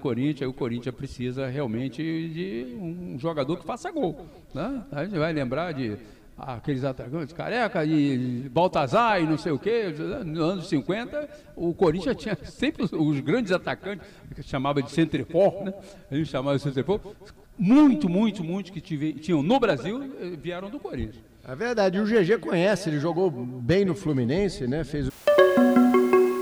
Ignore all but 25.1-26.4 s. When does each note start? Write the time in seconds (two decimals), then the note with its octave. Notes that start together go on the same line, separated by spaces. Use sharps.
25.27 D5
25.38 F#4 C#5
25.57 B3
25.76 B3
25.94 F#4
26.13 F#4